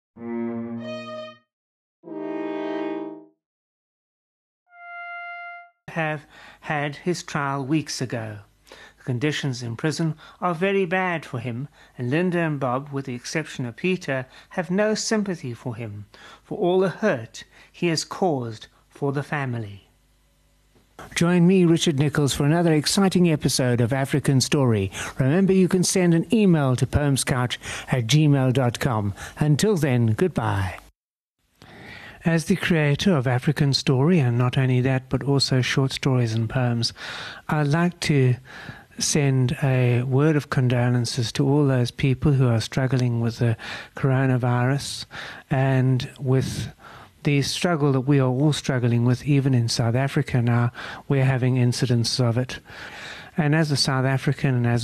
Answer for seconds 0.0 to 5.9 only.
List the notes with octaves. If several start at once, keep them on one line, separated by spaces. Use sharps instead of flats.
A#2
D#5
E3 A3 D#4 E4 G4
F5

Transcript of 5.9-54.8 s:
have had his trial weeks ago. The conditions in prison are very bad for him, and Linda and Bob, with the exception of Peter, have no sympathy for him, for all the hurt he has caused for the family. Join me, Richard Nicholls, for another exciting episode of African Story. Remember, you can send an email to poemscouch at gmail.com. Until then, goodbye. As the creator of African Story, and not only that, but also short stories and poems, I'd like to send a word of condolences to all those people who are struggling with the coronavirus and with the struggle that we are all struggling with, even in South Africa now, we're having incidents of it. And as a South African and as